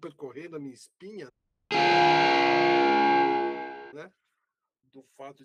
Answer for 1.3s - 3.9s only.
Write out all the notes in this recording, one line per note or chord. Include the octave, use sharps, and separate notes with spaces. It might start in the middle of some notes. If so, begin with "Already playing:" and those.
F4 G#4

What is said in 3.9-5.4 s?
né? Do fato